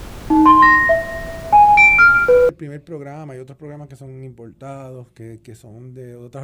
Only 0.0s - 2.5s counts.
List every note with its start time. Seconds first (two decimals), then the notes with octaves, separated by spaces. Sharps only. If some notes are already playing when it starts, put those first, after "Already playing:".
0.30 D#4
0.46 C6
0.62 A#6
0.89 E5
1.53 G#5
1.77 D7
1.98 F6
2.28 B4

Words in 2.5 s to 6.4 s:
el primer programa, hay otros programas que son importados, que, que son de otras